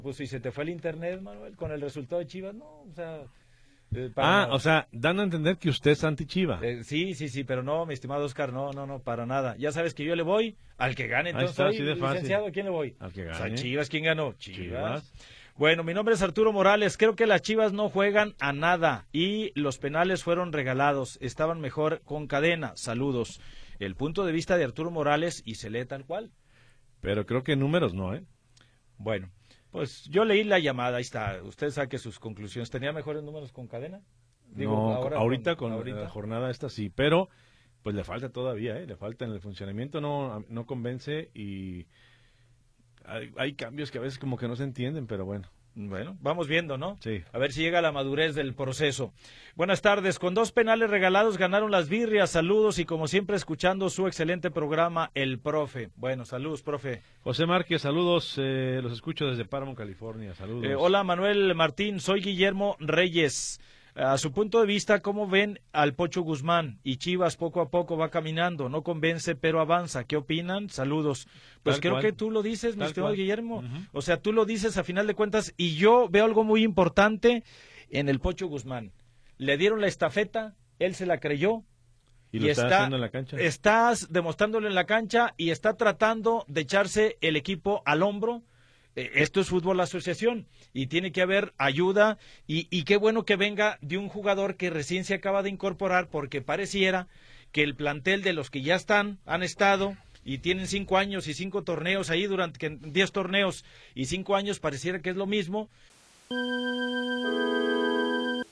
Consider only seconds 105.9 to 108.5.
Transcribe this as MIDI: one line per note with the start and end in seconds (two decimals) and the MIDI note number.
106.31 108.42 59
106.31 108.42 91
107.24 108.45 57
107.24 108.45 64
107.24 108.45 68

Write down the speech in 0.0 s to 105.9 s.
puso, y se te fue el internet, Manuel, con el resultado de Chivas, no, o sea... Eh, ah, o sea, dando a entender que usted es anti-Chiva. Eh, sí, sí, sí, pero no, mi estimado Oscar, no, no, no, para nada. Ya sabes que yo le voy al que gane, entonces, Ahí licenciado, ¿a quién le voy? Al que gane. Chivas, ¿quién ganó? Chivas. Bueno, mi nombre es Arturo Morales. Creo que las Chivas no juegan a nada y los penales fueron regalados. Estaban mejor con cadena. Saludos. El punto de vista de Arturo Morales y se lee tal cual. Pero creo que números no, ¿eh? Bueno, pues yo leí la llamada, ahí está. Usted saque sus conclusiones. ¿Tenía mejores números con cadena? Digo, ahorita con, la jornada esta sí, pero pues le falta todavía, ¿eh? le falta en el funcionamiento, no, no convence y hay, cambios que a veces como que no se entienden, pero bueno. Bueno, vamos viendo, ¿no? Sí. A ver si llega la madurez del proceso. Buenas tardes. Con dos penales regalados ganaron las birrias. Saludos y como siempre escuchando su excelente programa, El Profe. Bueno, saludos, profe. José Márquez, saludos. eh, los escucho desde Paramount, California. Saludos. Eh, hola, Manuel Martín. Soy Guillermo Reyes. A su punto de vista, ¿cómo ven al Pocho Guzmán? Y Chivas poco a poco va caminando, no convence, pero avanza. ¿Qué opinan? Saludos. Pues Tal creo cual. que tú lo dices, mi estimado. Guillermo. O sea, tú lo dices a final de cuentas y yo veo algo muy importante en el Pocho Guzmán. Le dieron la estafeta, él se la creyó. y lo está, haciendo en la cancha. Estás demostrándolo en la cancha y está tratando de echarse el equipo al hombro. Eh, Esto es fútbol asociación y tiene que haber ayuda y, y qué bueno que venga de un jugador que recién se acaba de incorporar porque pareciera que el plantel de los que ya están, han estado y tienen cinco años y cinco torneos ahí durante diez torneos y cinco años pareciera que es lo mismo